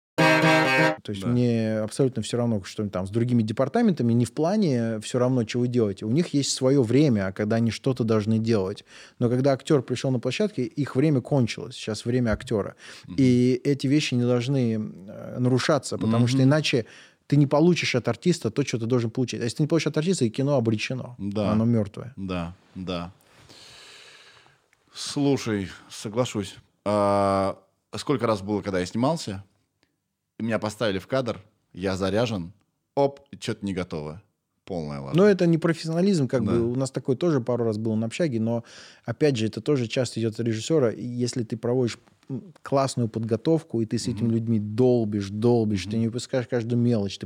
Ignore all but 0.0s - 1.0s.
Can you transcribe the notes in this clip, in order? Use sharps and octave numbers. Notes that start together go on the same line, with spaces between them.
C3 D#3
C3 D#3
C3
D#3